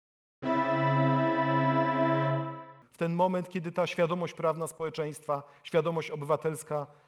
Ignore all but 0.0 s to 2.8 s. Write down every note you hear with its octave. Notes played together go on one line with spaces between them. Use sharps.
C#3 C4 E4 E5 B5 A6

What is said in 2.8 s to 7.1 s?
w ten moment, kiedy ta świadomość prawna społeczeństwa, świadomość obywatelska